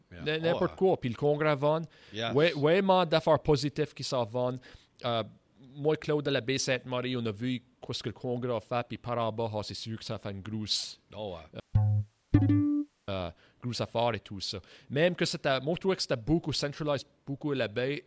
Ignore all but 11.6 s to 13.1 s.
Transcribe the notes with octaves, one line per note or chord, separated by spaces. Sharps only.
G#2
G#2 D4
C#4
D4